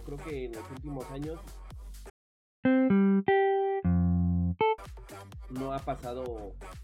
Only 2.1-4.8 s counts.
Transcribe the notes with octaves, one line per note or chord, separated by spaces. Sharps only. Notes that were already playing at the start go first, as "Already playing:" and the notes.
C4
G3
G4
F2
A4